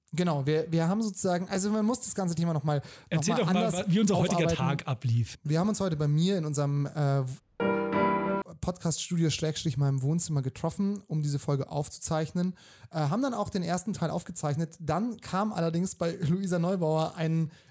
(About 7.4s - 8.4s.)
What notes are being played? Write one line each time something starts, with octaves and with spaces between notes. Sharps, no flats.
G2 E3 G3 A#4
G2 E3 G3 E4
G3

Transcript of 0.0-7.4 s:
Genau, wir, wir haben sozusagen, also man muss das ganze Thema nochmal noch Erzähl mal doch mal, anders wie unser heutiger. Tag ablief. Wir haben uns heute bei mir in unserem äh,